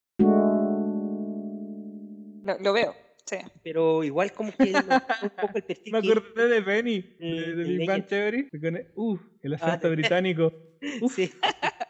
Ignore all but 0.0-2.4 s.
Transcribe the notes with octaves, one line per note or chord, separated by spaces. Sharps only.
G#3 A3 D4 F#4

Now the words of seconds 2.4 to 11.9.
Lo, lo veo. Sí. pero igual como que un poco el perfil Me acordé de Benny, de, Big Bang Legend. Theory. con el- Uh, el acento Ah, británico. sí,